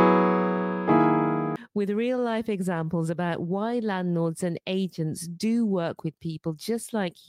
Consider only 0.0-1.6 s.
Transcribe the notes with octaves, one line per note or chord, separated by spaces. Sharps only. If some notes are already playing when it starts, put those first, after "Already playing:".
Already playing: F#3 B3 E4 G#4
D#3 A#3 E4 G#4